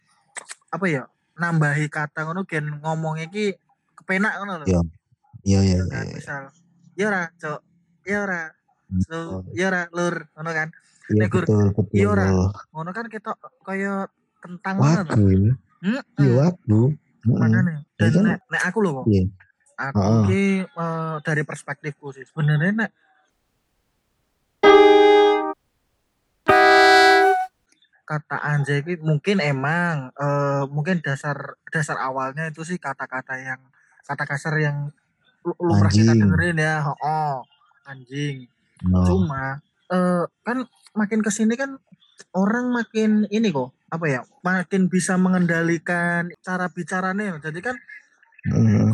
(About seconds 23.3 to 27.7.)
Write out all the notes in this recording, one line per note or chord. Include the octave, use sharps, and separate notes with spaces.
D#4 G4 G#4
E4 G4 D#5 F#5 D#6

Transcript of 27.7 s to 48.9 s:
kata anjay ki mungkin emang eh, mungkin dasar dasar awalnya itu sih kata-kata yang kata kasar yang lu- lumrah kita dengerin ya, oh anjing. No. Cuma eh, kan makin ke sini kan orang makin ini kok apa ya makin bisa mengendalikan cara bicaranya jadi kan Heeh.